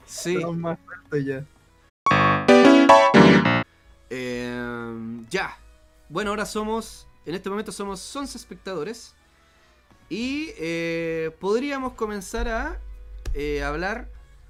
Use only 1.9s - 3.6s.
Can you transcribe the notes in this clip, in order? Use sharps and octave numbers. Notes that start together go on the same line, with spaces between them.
G1 C#6
B3 G4 D5
B3 C#4 E4
C#5 E5 G5 A5 B5 C#6
F#2 D3 E3 G3 A#3
A#1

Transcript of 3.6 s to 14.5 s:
Eh, ya. Bueno, ahora somos. En este momento somos 11 espectadores. Y eh, podríamos comenzar a hablar